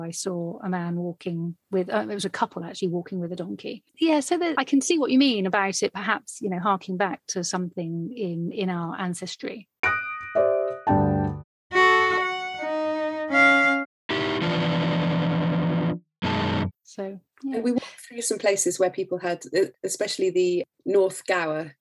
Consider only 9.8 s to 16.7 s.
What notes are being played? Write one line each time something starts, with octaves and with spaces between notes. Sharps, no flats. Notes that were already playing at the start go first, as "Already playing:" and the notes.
D#6 F#6 A#6 D7
G4 C5 D5 E5
D2 G2 D3 G5 A5
F#4 A4
F#5
D#4
C#4 F5
D#4 E4 G4
E3 F3 B3 D4 F4
F#2 B2 D#3 G#3 A5